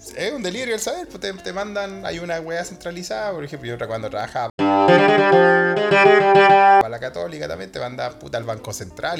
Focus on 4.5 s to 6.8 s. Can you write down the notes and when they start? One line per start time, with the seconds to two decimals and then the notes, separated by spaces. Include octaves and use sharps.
4.59 G2
4.88 F3
4.98 G3
5.08 G#3
5.18 G3
5.32 F3
5.76 G#3
5.91 G3
6.05 G#3
6.20 G3
6.35 G3
6.49 G3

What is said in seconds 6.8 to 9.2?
para la católica también te mandaban puta al Banco Central,